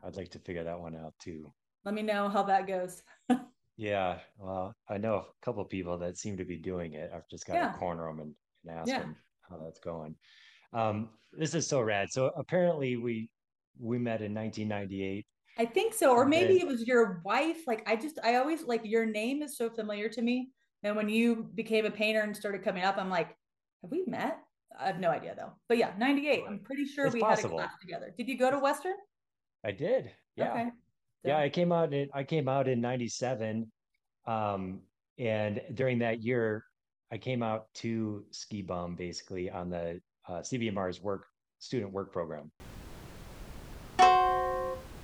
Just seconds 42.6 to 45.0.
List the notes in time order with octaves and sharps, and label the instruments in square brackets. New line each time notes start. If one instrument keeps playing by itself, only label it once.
[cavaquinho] F#4 C5